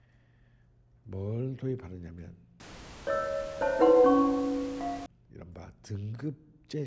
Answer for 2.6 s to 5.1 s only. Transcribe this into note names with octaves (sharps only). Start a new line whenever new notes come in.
C#5 D#5 E6
C5 C#5 E5 A5
D#4 E4 B4 F#5 C6
C#4 C#6
F5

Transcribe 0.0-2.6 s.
뭘 도입하느냐면